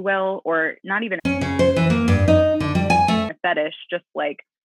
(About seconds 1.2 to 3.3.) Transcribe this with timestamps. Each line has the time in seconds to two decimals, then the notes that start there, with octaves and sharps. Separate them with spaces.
1.25 C#4
1.41 C#3
1.59 C5
1.76 E3
1.90 A#3
2.08 G2
2.28 D#4
2.60 D3
2.75 G3
2.90 G#5
3.08 A3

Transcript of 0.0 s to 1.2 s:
will or not even